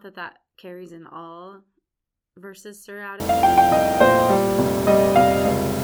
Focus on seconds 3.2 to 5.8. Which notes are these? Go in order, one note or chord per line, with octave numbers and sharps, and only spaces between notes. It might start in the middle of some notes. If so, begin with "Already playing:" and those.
Already playing: F1 C2
F5
F3 G5
G5
C2 D#5
A#2 C5
G3
F1
G3 D#5
F1 F5
C#2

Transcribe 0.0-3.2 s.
that that carries in all verses throughout